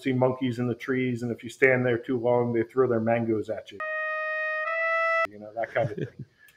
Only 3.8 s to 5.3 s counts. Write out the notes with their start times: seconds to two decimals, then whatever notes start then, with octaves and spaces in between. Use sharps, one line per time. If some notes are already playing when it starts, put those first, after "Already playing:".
Already playing: D#5
4.66 E5